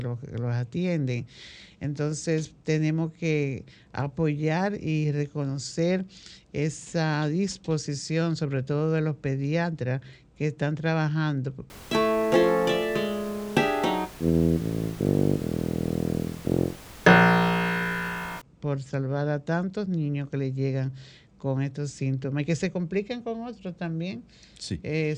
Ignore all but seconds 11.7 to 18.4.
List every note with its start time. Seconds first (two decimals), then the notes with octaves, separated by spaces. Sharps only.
11.91 A3 E4 E5
12.32 F3 C#4 A4
12.67 D5 E5
12.95 G#3
13.57 D4 G4 G#4 E5
13.83 F#3 D#4
14.21 E2
14.60 A1
14.99 G1
15.39 E1
16.45 F1
17.06 A#1